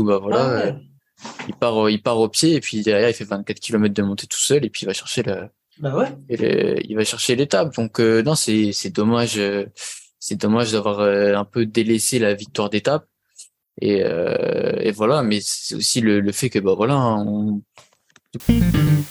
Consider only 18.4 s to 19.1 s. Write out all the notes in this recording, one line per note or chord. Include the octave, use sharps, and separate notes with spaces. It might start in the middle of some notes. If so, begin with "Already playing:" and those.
A1 A#3
F3
G2 D3 D#3
D#3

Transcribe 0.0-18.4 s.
bah voilà, euh, il part, il part au pied et puis derrière, il fait 24 km de montée tout seul et puis il va chercher le, bah ouais. il va chercher l'étape. Donc euh, non, c'est c'est dommage, euh, c'est dommage d'avoir euh, un peu délaissé la victoire d'étape. Et, et voilà, mais c'est aussi le, le fait que bah voilà, on, du